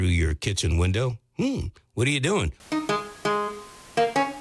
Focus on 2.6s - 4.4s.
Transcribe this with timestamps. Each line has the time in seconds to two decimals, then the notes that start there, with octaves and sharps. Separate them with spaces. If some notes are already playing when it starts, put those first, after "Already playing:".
2.72 D#4
2.89 G#3
3.25 G#3
3.97 A#3
4.16 C#4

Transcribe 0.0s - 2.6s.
your kitchen window. Hmm, what are you doing?